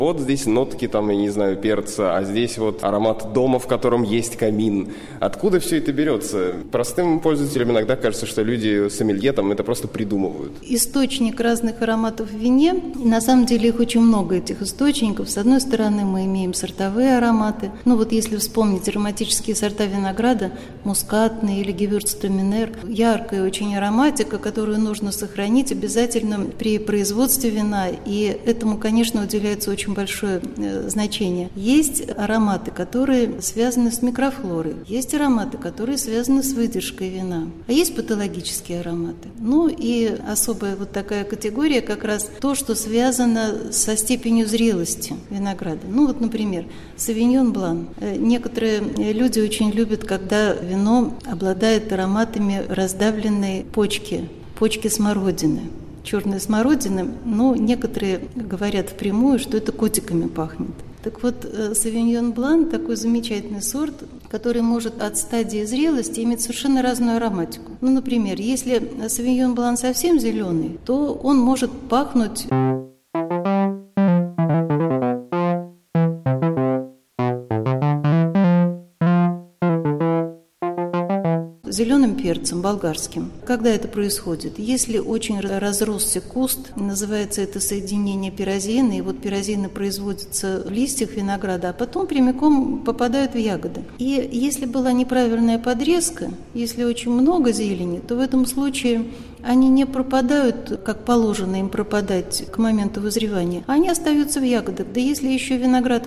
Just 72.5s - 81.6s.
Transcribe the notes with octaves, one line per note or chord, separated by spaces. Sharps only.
C3
E3
F3
G3
G3
F3
E3
D3
E3
D3
E3
C3
B2
F3
E3
C3
E3
C3
B2
A2
C3
D3
D3
E3
G3
F3
E3
F3
F3
E3
D3
E3
F3
F3
F3
G3
E3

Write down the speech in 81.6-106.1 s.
зеленым перцем болгарским. Когда это происходит? Если очень разросся куст, называется это соединение пирозина, и вот пирозины производятся в листьях винограда, а потом прямиком попадают в ягоды. И если была неправильная подрезка, если очень много зелени, то в этом случае они не пропадают, как положено им пропадать к моменту вызревания, они остаются в ягодах. Да если еще виноград